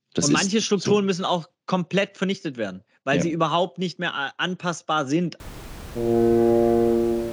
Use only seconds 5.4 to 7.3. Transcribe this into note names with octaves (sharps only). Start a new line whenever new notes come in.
A#2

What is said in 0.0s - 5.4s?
Das und manche Strukturen so. müssen auch komplett vernichtet werden, weil ja. sie überhaupt nicht mehr äh, anpassbar sind.